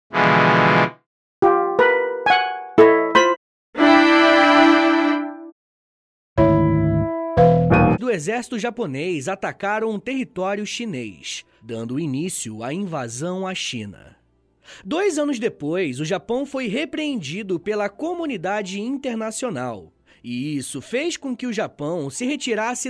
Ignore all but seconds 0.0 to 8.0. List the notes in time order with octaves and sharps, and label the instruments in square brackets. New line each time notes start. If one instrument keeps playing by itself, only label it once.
[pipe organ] B2 D3 E3 F3 G#3
[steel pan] F4 G4
[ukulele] A#4 [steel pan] B4
[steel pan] F#5 G#5
[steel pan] E4 [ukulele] A4 C#5 D#5
[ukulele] F4 C5 [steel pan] B5
[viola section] D4 E4 G5
[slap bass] G#1 D2 D#3 [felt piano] E4 [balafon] C#5
[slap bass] E1 [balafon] E3 B4 F5
[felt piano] D#1 D#2 D#7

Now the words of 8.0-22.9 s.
do exército japonês atacaram um território chinês, dando início à invasão à China. Dois anos depois, o Japão foi repreendido pela comunidade internacional. E isso fez com que o Japão se retirasse